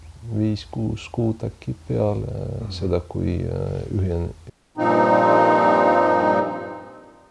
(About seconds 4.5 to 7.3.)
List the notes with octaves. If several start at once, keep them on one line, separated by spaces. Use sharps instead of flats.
G2 A#2 F3 C4 D#4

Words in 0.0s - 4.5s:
viis-kuus kuud äkki peale mm. seda, kui ühine,